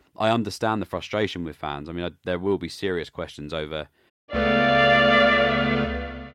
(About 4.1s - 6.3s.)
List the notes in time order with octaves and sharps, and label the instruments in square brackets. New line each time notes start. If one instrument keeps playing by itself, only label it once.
[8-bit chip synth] C#2 A3 B3 [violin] D5 F5